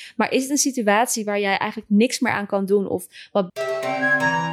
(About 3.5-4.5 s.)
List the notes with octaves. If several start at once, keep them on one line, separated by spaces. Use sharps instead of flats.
G4 E5 G5
A3
D3 C4 G5
G#6
E3 A#5